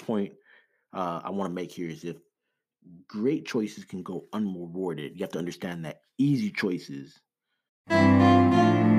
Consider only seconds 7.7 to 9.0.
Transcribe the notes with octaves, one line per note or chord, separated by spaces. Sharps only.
G2 E3 G3 C4 E4
F4
A2 F3 A3 D4 F4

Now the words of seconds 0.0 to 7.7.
point uh, I want to make here is if great choices can go unrewarded. You have to understand that easy choices